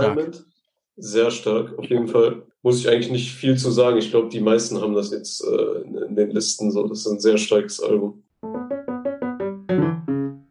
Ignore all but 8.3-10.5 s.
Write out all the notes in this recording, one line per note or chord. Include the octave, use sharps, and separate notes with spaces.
A3
B3
C#4
B3
C#4
B3
G3
F#3
D3
E3
C#3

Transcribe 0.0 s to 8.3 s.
Environment. Sehr stark, auf jeden Fall. Muss ich eigentlich nicht viel zu sagen. Ich glaube, die meisten haben das jetzt äh, in, den Listen so. Das ist ein sehr starkes Album.